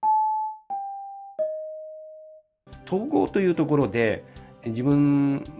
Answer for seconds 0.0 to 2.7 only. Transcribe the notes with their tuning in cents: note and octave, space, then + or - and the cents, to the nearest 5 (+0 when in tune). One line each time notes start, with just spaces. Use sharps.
A5 -30
G5 +15
D#5 +5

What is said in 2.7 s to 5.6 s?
統合というところで自分